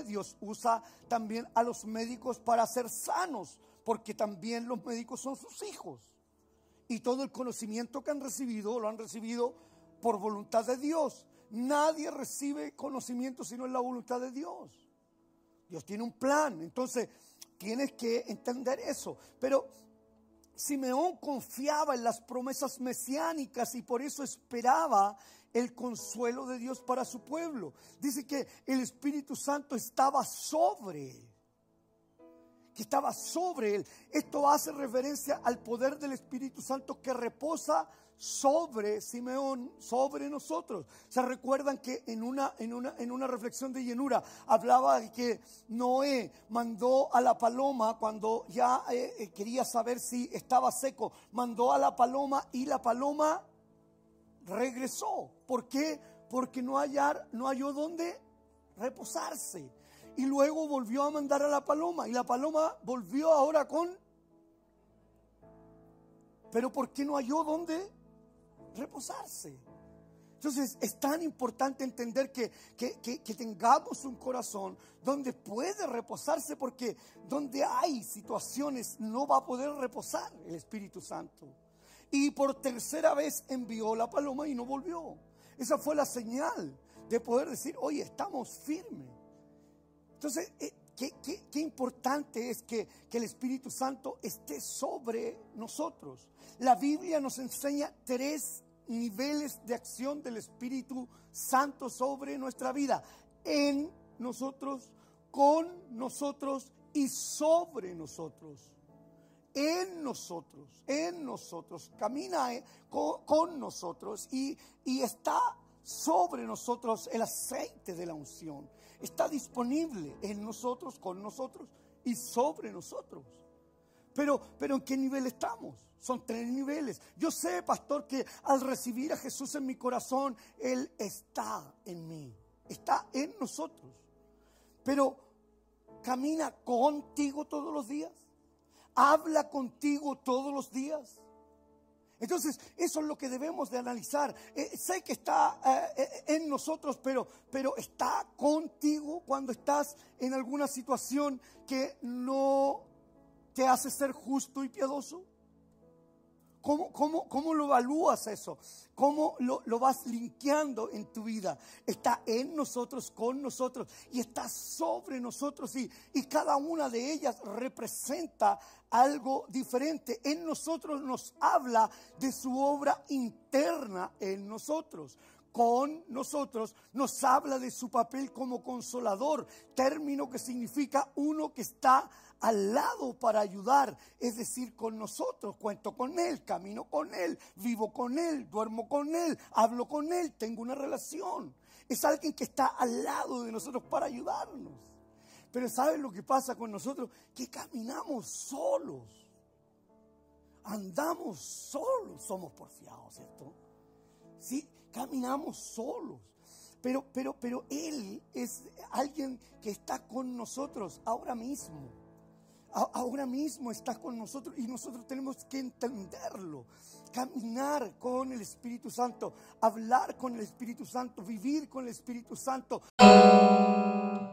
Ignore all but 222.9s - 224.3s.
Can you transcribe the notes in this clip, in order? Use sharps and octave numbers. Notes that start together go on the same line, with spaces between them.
G3 G#3 B4 F#5